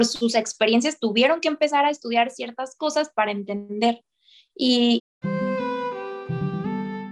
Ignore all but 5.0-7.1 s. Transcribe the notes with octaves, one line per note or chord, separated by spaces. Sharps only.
E3 G3 C5
G3 B3
A3 C4 B4
G4
C3 E3 G4
D3 F#3
E3 G3
G3 B3 A4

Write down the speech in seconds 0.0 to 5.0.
sus experiencias tuvieron que empezar a estudiar ciertas cosas para entender. Y,